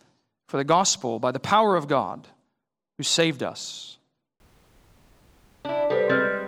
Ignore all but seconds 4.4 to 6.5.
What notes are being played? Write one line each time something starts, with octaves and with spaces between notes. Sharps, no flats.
D4 E4
G3 G4 A4 B4 C5
G3 G#3 C4 B4 F6 A6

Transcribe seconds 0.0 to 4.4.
for the gospel by the power of God who saved us